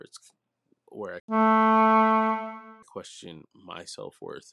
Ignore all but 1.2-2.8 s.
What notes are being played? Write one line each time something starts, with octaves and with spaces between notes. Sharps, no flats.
A3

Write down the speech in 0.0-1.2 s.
it's where i